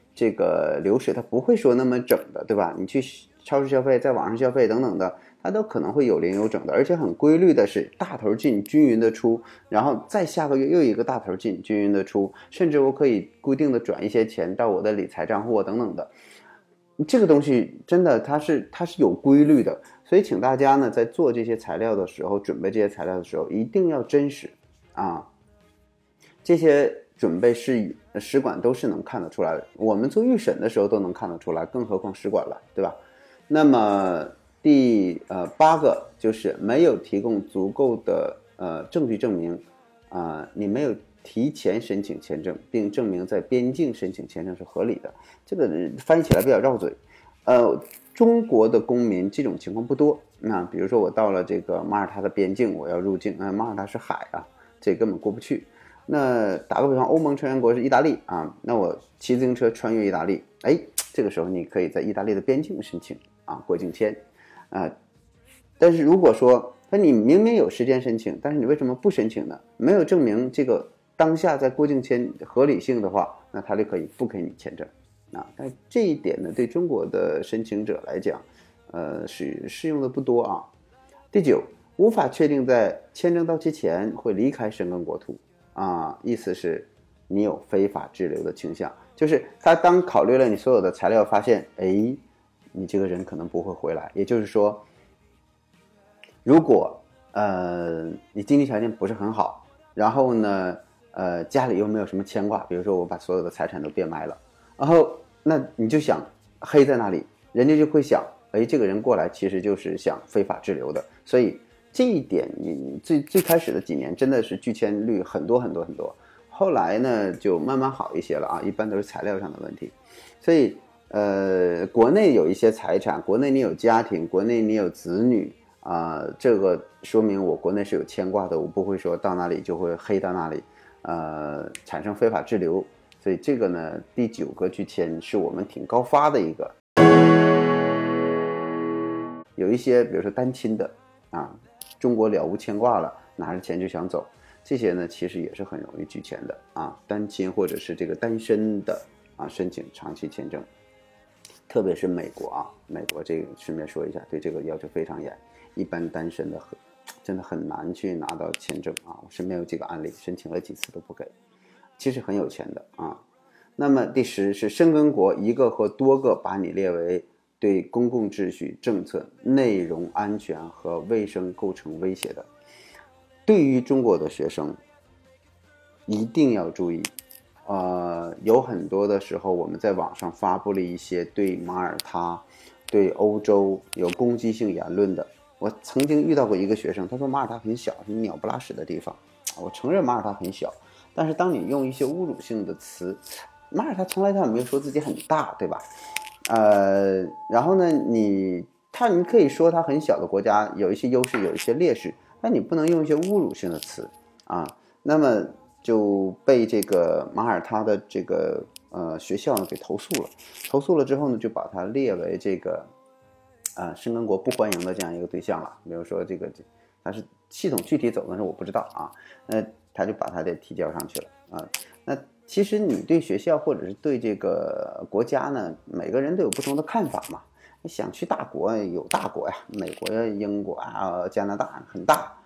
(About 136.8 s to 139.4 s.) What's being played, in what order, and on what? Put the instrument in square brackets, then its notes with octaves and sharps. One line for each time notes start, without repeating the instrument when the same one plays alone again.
[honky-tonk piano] B2 E3 G#3 C#5 F#5